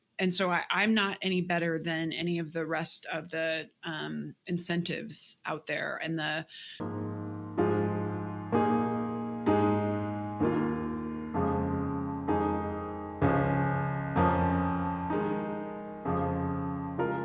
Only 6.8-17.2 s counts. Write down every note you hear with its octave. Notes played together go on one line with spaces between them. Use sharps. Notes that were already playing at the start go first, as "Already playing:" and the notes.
Already playing: G#2 F3 A#3
G#2 F3 G#3 F4
A#2 A#3 D#4 G#4
G#2 G#3 D#4 G#4
D#2 D#3 A#3 F4
F2 C#3 F3 G#3
F2 D#3 G#3 D#4 G#4
C#2 C#3 F3 C#4
F2 F3 C#4 A#4
D#3 G#3 D#4
F2 C#3 F3
C#3 G#3 F4 A#4